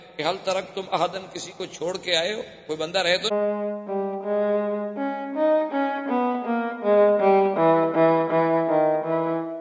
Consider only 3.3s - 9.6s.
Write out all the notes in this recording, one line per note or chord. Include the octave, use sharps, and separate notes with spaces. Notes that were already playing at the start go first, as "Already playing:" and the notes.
Already playing: G#3
G3
G#3
C#4
D#4
C#4
B3
A#3
G#3
G3
E3
E3
E3
D#3
E3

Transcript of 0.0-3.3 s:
کہ حل ترک تم احدن کسی کو چھوڑ کے آئے ہو؟ کوئی بندہ رہ تو